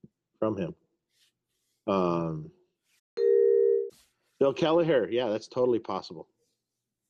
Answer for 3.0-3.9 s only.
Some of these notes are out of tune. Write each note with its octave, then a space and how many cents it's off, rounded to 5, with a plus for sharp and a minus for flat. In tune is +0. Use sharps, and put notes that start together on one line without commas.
G4 +35 A#4 +0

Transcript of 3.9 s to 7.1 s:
Bill Kelliher, yeah, that's totally possible.